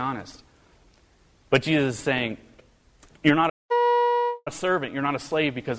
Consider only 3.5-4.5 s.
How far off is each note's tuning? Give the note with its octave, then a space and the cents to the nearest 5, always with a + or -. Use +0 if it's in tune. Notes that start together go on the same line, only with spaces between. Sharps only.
B4 -45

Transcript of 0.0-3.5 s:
honest. But Jesus is saying, you're not